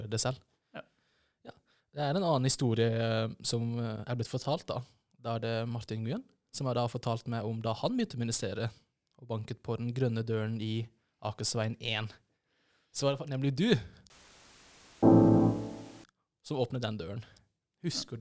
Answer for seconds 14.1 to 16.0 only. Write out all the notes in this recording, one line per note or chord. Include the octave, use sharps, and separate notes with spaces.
A#1 A2 E3 A3 C4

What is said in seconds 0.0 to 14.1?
gjøre det selv. Ja. Ja. Det er en annen historie eh, som eh, er blitt fortalt, da. Da er det Martin Nguyen som har da fortalt meg om da han begynte å ministrere og banket på den grønne døren i Akersveien 1. Så var det nemlig du